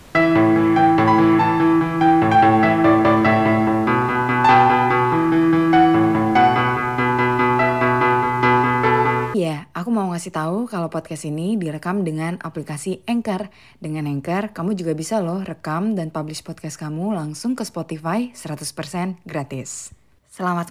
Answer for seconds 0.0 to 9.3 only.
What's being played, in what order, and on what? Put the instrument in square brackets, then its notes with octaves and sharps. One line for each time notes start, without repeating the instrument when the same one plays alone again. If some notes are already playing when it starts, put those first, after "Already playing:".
[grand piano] E3 E5
A2
E3
E3 G5
A2
B5
E3
E3 A5
E3
E3
E3 G5
A2
G5
A2
E3 E5
A2 D5
A2 D5
A2 E5
A2
A2
B2
B2
B2
A5
B2 G5
B2
B2
E3
E3
E3
E3 F#5
A2
A2
B2 F#5
B2
B2
B2
B2
B2
B2 E5
B2
B2
B2
B2
B2
B2 A4
B2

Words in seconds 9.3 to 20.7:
iya, yeah, aku mau ngasih tahu kalau podcast ini direkam dengan aplikasi Anchor. Dengan Anchor, kamu juga bisa loh rekam dan publish podcast kamu langsung ke Spotify 100% gratis. Selamat